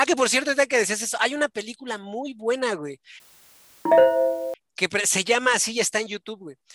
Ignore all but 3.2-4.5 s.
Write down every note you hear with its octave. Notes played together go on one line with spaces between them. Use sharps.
E4
E5
C5